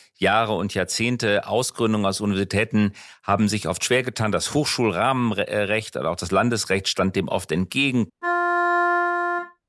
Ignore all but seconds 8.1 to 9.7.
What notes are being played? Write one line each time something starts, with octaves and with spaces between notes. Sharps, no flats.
F4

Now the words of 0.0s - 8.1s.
Jahre und Jahrzehnte. Ausgründungen aus Universitäten haben sich oft schwer getan. Das Hochschulrahmenrecht oder auch das Landesrecht stand dem oft entgegen.